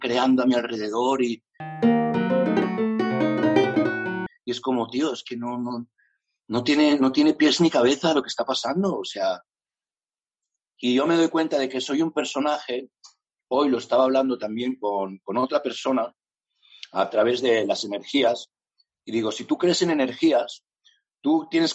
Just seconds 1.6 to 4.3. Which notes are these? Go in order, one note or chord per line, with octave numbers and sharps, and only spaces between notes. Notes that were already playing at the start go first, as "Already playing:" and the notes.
Already playing: D#3
D#2 A#3
F#3 A#3
C4
A3 D#4
G4
F#4
A3
F#4
C3
D#4
F#4
A2 D#4
G4
F#4
A2 D#4
F#4
F#3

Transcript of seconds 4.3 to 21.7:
y es como, tío, es que no, no, no, tiene, no tiene pies ni cabeza lo que está pasando, o sea. Y yo me doy cuenta de que soy un personaje, hoy lo estaba hablando también con, con otra persona a través de las energías, y digo, si tú crees en energías, tú tienes